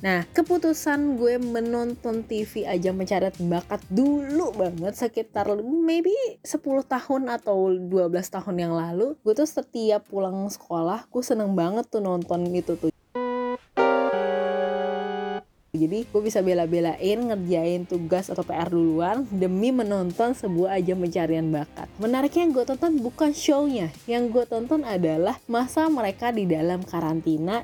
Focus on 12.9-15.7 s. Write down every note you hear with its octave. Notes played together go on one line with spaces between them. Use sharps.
B3 B4
C4 G4 A#4 C#5 D5 F5
G3 G#4 F#5